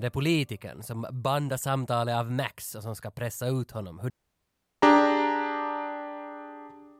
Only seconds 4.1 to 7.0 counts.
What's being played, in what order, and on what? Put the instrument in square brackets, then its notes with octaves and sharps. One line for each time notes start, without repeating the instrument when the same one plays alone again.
[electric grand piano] D4 G4 G#4 A#5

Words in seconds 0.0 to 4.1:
Det är politikern som bandar samtalet av Max och som ska pressa ut honom, hur